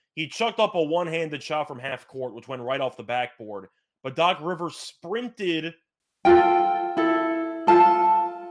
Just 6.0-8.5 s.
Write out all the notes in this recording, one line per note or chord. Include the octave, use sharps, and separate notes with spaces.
F4 A4 G5
E4 A4
F4 A4 A5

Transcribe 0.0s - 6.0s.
He chucked up a one-handed shot from half court, which went right off the backboard. But Doc Rivers sprinted